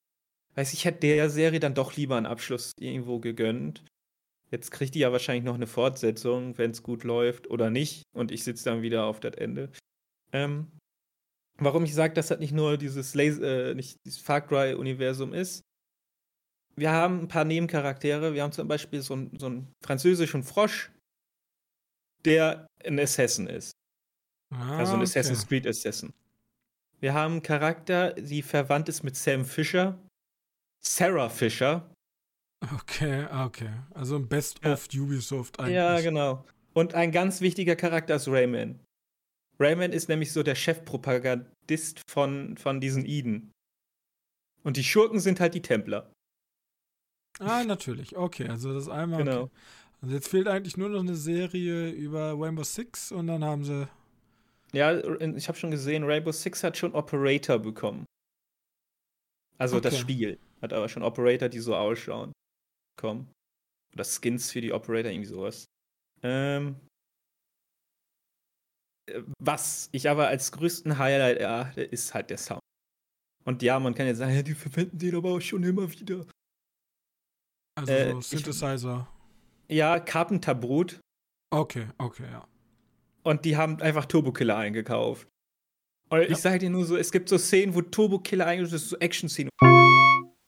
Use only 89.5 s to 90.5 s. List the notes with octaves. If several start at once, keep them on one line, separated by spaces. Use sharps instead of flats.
C3 F4 C#6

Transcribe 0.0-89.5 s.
weiß ich, hätte der Serie dann doch lieber einen Abschluss irgendwo gegönnt. Jetzt kriegt die ja wahrscheinlich noch eine Fortsetzung, wenn es gut läuft oder nicht. Und ich sitze dann wieder auf das Ende. Ähm, warum ich sage, dass das nicht nur dieses, Laser, äh, nicht dieses Far Cry-Universum ist, wir haben ein paar Nebencharaktere. Wir haben zum Beispiel so, ein, so einen französischen Frosch, der ein Assassin ist. Ah, also ein okay. Assassin's Creed Assassin. Wir haben einen Charakter, die verwandt ist mit Sam Fisher. Sarah Fisher. Okay, okay. Also ein Best ja. of Ubisoft eigentlich. Ja, genau. Und ein ganz wichtiger Charakter ist Rayman. Rayman ist nämlich so der Chefpropagandist von, von diesen Eden. Und die Schurken sind halt die Templer. Ah, natürlich. Okay, also das einmal. Genau. Okay. Also jetzt fehlt eigentlich nur noch eine Serie über Rainbow Six und dann haben sie. Ja, ich habe schon gesehen, Rainbow Six hat schon Operator bekommen. Also okay. das Spiel hat aber schon Operator, die so ausschauen. Kommen. Oder Skins für die Operator, irgendwie sowas. Ähm, was ich aber als größten Highlight erachte, ist halt der Sound. Und ja, man kann jetzt sagen, ja, die verwenden den aber auch schon immer wieder. Also äh, so Synthesizer. Ich, ja, Carpenter Brut. Okay, okay, ja. Und die haben einfach Turbokiller eingekauft. Und ja. ich sage dir nur so, es gibt so Szenen, wo Turbokiller eingekauft ist, so Action-Szenen